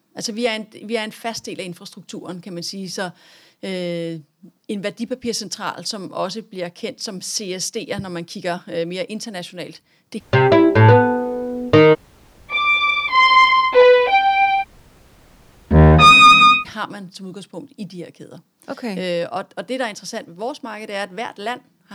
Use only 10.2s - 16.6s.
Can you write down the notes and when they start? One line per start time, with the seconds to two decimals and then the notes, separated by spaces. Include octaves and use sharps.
10.33 C3
10.52 E4
10.75 A2
10.88 B3
11.73 D#3
12.53 D6
13.12 C6
13.75 B4
14.11 G5
15.72 D#2
16.01 D#6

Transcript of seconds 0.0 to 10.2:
Altså vi er, en, vi er en fast del af infrastrukturen, kan man sige, så øh, en værdipapircentral, som også bliver kendt som CSD'er, når man kigger øh, mere internationalt, det